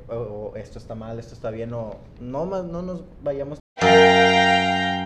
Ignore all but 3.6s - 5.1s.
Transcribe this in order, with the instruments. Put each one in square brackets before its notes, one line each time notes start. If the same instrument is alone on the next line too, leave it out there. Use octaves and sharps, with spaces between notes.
[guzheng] F#2 [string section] F5 G5 A#5